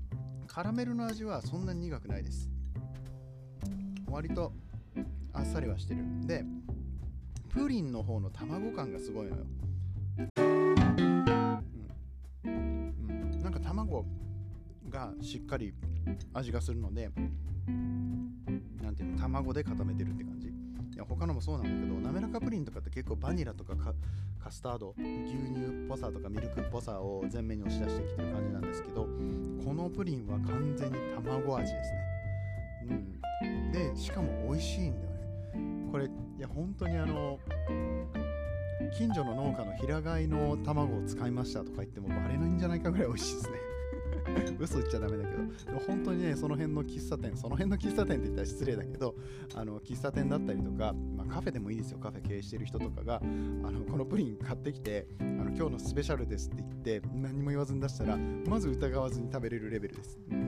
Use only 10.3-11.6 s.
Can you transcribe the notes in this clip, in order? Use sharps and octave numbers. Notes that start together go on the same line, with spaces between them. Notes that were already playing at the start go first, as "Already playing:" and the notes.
D#3 D4 F#4 G#4
A#1 F#2 B3
F3 C4
A2 A#4 F#5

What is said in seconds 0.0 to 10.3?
カラメルの味はそんなに苦くないです。割とあっさりはしてる。でプリンの方の卵感がすごいのよ、